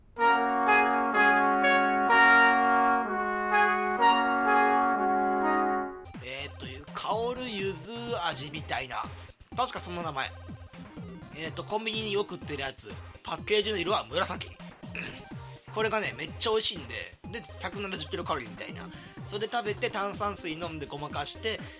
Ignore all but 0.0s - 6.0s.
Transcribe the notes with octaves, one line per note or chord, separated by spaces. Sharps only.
A#3 C#4 F#4 A#4 A#5
G#4 G#5
G#3 C#4 F#4 G#4 G#5
C#5 C#6
A#3 C#4 F#4 A#4 A#5
G#3 F#4
G#4 G#5
A#3 C#4 F#4 A#4 A#5
G#4 G#5
G#3 C#4 F#4
D#4 D#5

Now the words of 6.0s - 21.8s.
えー、っと香るゆず味みたいな確かそんな名前。えー、っとコンビニによく売ってるやつパッケージの色は紫。これがねめっちゃ美味しいんでで170キロカロリーみたいな。それ食べて炭酸水飲んでごまかして